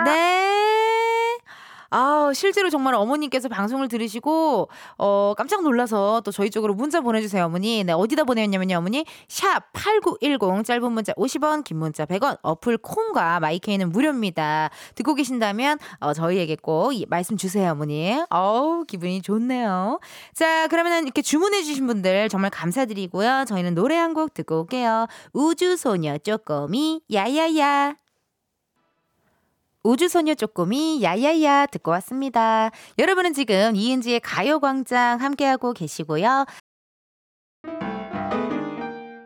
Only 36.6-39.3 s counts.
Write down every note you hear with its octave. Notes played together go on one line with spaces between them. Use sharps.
D#4 E4
C2 A3
C2 G2 F4
A3 B3 G#4 B4 D#5
D#3 G#3 D4 G#4
A#3 G5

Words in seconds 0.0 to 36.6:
네. 아, 실제로 정말 어머님께서 방송을 들으시고 어 깜짝 놀라서 또 저희 쪽으로 문자 보내주세요, 어머니. 네, 어디다 보내셨냐면요, 어머니. 샵 #8910 짧은 문자 50원, 긴 문자 100원. 어플 콩과 마이케이는 무료입니다. 듣고 계신다면 어, 저희에게 꼭 이 말씀 주세요, 어머니. 어우, 기분이 좋네요. 자, 그러면은 이렇게 주문해주신 분들 정말 감사드리고요. 저희는 노래 한 곡 듣고 올게요. 우주소녀 쪼꼬미 야야야. 우주소녀 쪼꼬미 야야야 듣고 왔습니다. 여러분은 지금 이은지의 가요광장 함께하고 계시고요.